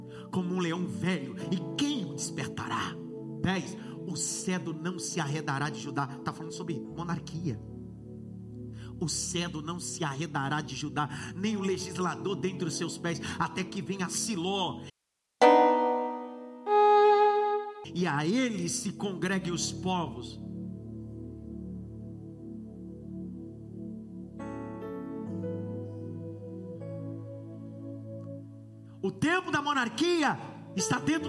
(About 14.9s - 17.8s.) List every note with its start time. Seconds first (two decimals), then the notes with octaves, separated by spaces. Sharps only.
15.42 B3 D4 D#4
16.68 G#4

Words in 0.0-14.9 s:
como um leão velho, e quem o despertará? 10. O cedo não se arredará de Judá. Está falando sobre monarquia. O cedo não se arredará de Judá, nem o legislador dentre os seus pés, até que venha Siló